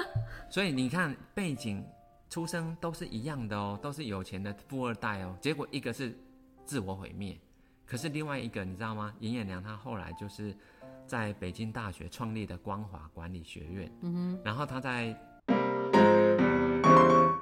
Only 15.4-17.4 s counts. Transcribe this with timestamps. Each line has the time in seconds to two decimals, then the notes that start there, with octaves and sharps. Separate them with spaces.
15.48 C3 G3 A#3
15.93 G#2 F3 G#3 C4 A#5
16.38 E2 C3 G3
16.84 E2 C#3 E3 G3 C4 C#6
16.97 C6
17.10 C#6